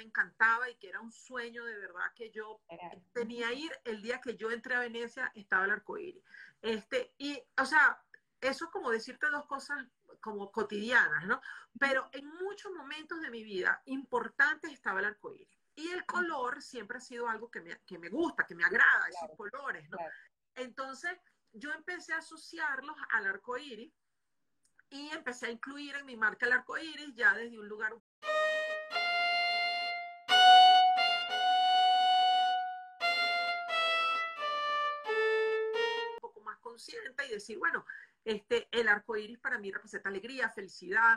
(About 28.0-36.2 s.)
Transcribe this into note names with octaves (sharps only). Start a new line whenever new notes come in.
D#5
F5
F#5
F5
F#5
F5
E5
D5
A4
A#4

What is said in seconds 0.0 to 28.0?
encantaba y que era un sueño de verdad que yo tenía ir, el día que yo entré a Venecia estaba el arco iris. Este, y, o sea, eso es como decirte dos cosas como cotidianas, ¿no? Pero en muchos momentos de mi vida importantes estaba el arco iris. Y el color siempre ha sido algo que me, que me gusta, que me agrada, esos colores, ¿no? Entonces, yo empecé a asociarlos al arco iris y empecé a incluir en mi marca el arco iris ya desde un lugar un